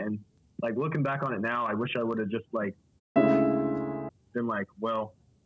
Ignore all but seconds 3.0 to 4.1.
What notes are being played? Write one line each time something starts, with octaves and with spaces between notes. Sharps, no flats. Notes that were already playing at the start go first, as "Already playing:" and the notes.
D2 C#3 G#3 C#4 E4 E5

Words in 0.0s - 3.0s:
And like looking back on it now, I wish I would have just like